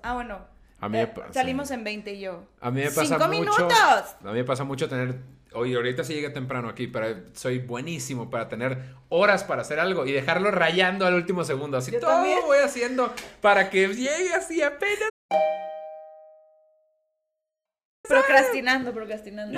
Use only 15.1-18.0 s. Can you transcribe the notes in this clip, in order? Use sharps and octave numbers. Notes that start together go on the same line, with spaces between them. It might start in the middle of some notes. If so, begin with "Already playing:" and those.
D#5 G5